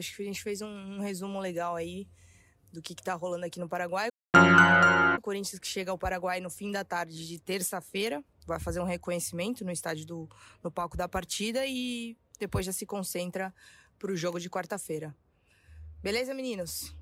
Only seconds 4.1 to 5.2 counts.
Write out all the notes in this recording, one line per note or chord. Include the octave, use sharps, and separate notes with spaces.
F#2 F3 F6
F#6
F6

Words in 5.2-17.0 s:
O Corinthians que chega ao Paraguai no fim da tarde de terça-feira, vai fazer um reconhecimento no estádio do no palco da partida e depois já se concentra para o jogo de quarta-feira. Beleza, meninos?